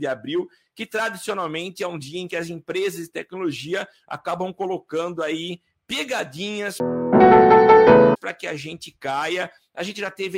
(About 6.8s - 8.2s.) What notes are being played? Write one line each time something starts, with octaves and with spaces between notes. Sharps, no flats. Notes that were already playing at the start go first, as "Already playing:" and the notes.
Already playing: E2 B2 B3
C#2 B2 F#3 A3
F#4
A4
A4
A4
E2 C#3 A3 B4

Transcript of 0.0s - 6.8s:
de abril, que tradicionalmente é um dia em que as empresas de tecnologia acabam colocando aí pegadinhas